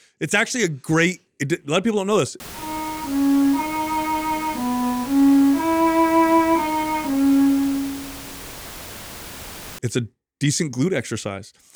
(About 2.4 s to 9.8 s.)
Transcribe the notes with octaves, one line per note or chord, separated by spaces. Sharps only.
D#4
C#4
D#4
B3
C#4
E4
D#4
C#4